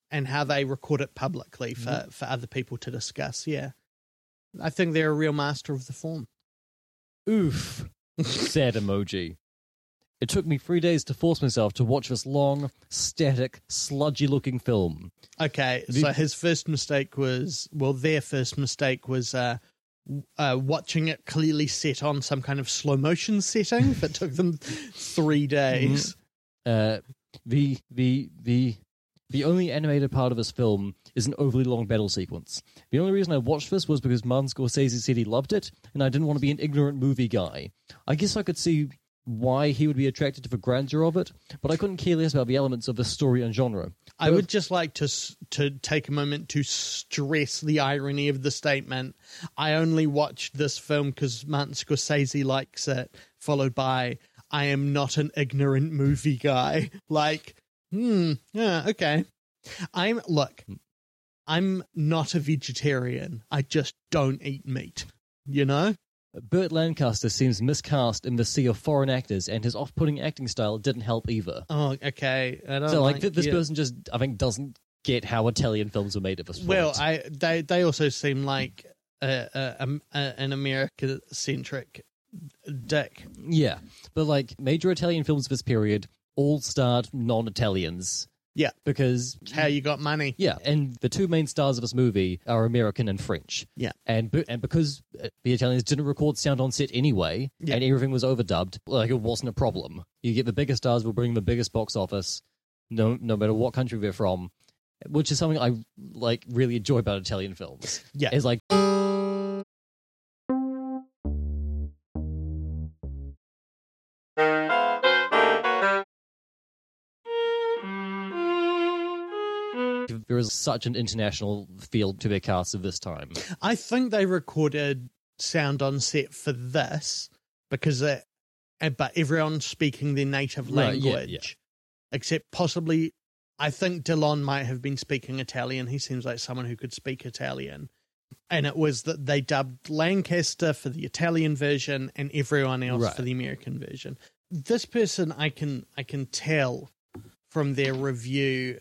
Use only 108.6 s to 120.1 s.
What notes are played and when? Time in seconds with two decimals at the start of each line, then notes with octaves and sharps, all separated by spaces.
108.70 G3 G#4
110.49 C4
111.25 D2
112.15 D#2
113.03 C#2
114.38 D#3
114.69 G#3 B3 E4 C5 F5
115.03 F#3 C#4 B4 C5
115.32 C#3 A3 A#3 D4 D#4 G4
115.64 A#3 F#4 B4 C#5
115.81 G3
117.27 A#4
117.80 G3
118.34 F4
119.29 G#4
119.76 B3